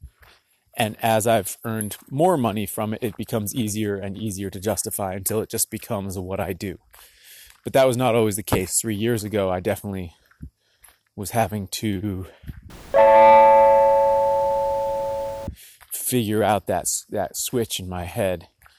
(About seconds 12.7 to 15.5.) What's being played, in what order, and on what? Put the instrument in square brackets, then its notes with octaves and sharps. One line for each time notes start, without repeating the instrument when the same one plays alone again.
[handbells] C#5 E5 A5